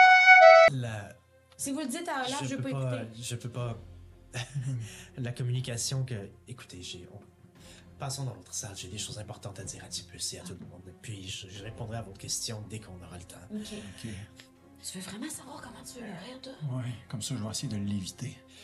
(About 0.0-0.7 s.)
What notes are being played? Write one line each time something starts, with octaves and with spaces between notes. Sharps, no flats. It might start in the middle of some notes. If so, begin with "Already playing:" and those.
Already playing: F#5
E5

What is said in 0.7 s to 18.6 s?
la, Si vous le dites à Olaf, je, peux peux pas, écouter. je peux pas. la communication que. Écoutez, j'ai. on- Passons dans l'autre salle, j'ai des choses importantes à dire à Tipus et à tout le monde. Puis je, je répondrai à votre question dès qu'on aura le temps. OK. Tu veux vraiment savoir comment tu veux mourir, toi? Ouais, comme ça, je vais essayer de l'éviter.